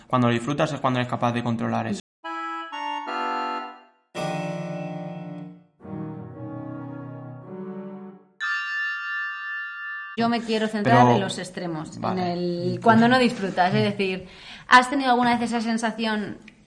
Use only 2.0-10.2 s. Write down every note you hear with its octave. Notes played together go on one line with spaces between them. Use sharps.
E4 E5 G#5 B5
D4 A#5 C#6
B3 D4 F4 G4 E5 F6
A#1 D3 D#3 D6 D#6
F#2 A#2 D#3 F#3 G3
B2 D#3 C#4
D3 F#3 G3
D6 D#6 F6 G6 A6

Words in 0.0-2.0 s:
Cuando lo disfrutas es cuando eres capaz de controlar eso.